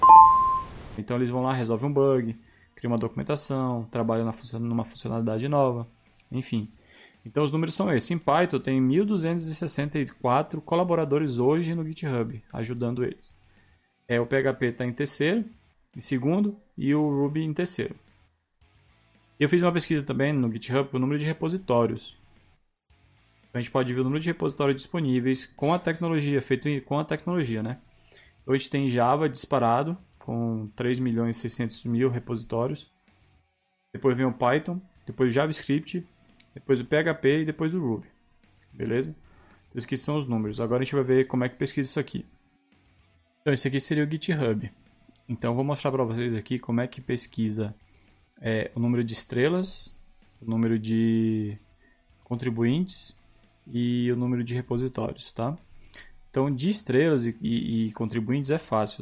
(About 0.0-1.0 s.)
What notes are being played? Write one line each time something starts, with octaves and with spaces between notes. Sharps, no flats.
C6
A5
C6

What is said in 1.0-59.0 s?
Então eles vão lá, resolvem um bug, criam uma documentação, trabalham na, numa funcionalidade nova. Enfim. Então os números são esses. Em Python tem 1.264 colaboradores hoje no GitHub, ajudando eles. É, o PHP está em terceiro, em segundo, e o Ruby em terceiro. Eu fiz uma pesquisa também no GitHub o número de repositórios. Então, a gente pode ver o número de repositórios disponíveis com a tecnologia, feito com a tecnologia, né? Então, a gente tem Java disparado, com 3 milhões e 600 mil repositórios. Depois vem o Python, depois o JavaScript, depois o PHP e depois o Ruby. Beleza? Então, esses aqui são os números. Agora a gente vai ver como é que pesquisa isso aqui. Então, esse aqui seria o GitHub. Então, vou mostrar para vocês aqui como é que pesquisa é, o número de estrelas o número de contribuintes e o número de repositórios, tá? Então, de estrelas e, e, e, contribuintes é fácil.